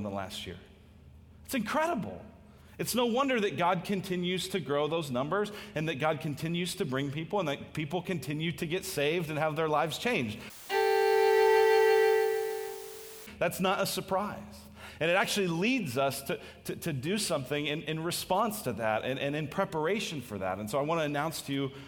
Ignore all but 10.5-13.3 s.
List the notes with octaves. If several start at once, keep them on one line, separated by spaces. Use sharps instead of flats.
G4 A4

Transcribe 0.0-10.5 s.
the last year. It's incredible. It's no wonder that God continues to grow those numbers and that God continues to bring people and that people continue to get saved and have their lives changed.